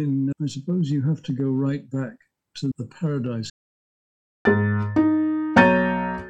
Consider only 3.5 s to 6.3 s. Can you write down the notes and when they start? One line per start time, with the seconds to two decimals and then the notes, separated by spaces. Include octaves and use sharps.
4.45 G#2 A6
4.96 D#4
5.56 B1 C#5 A#5 G6 A6 D#7